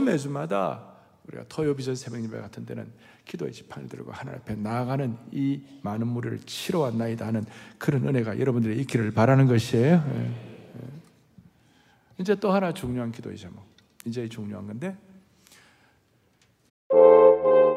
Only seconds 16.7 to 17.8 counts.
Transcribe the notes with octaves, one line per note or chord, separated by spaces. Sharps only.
E2 A4 C5
D#2 G#4 C5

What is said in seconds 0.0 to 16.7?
매주마다 우리가 토요 비전 새벽 예배 같은 데는 기도의 지판을 들고 하나님 앞에 나아가는 이 많은 무리를 치러 왔나이다 하는 그런 은혜가 여러분들이 있기를 바라는 것이에요. 예, 예. 이제 또 하나 중요한 기도의 제목. 이제 중요한 건데